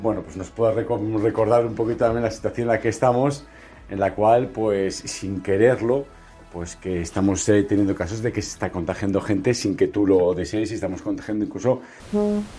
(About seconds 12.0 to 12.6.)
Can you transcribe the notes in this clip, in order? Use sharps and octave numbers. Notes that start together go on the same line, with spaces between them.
G#3